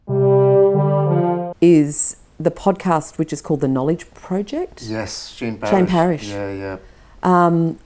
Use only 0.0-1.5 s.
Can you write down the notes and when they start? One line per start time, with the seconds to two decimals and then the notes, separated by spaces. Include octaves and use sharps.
0.09 C3 G3
0.74 D3 G3
1.06 F3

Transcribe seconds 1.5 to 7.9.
is the podcast, which is called The Knowledge Project. Yes, Shane Parrish. Shane Parrish. Yeah, yeah. Um,